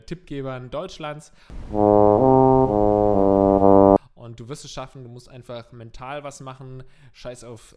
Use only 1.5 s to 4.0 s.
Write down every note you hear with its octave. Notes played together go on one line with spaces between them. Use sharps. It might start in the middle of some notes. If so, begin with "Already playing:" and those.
G#2
C3
G#2
G2
G2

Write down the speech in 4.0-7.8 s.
und du wirst es schaffen, du musst einfach mental was machen, scheiß auf